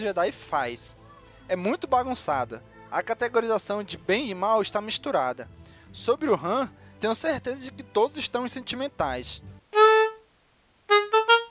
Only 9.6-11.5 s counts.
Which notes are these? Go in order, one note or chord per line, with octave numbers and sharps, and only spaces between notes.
A4
G#4
A4
A#4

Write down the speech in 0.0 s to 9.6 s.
Jedi faz. É muito bagunçada. A categorização de bem e mal está misturada. Sobre o Han, tenho certeza de que todos estão sentimentais.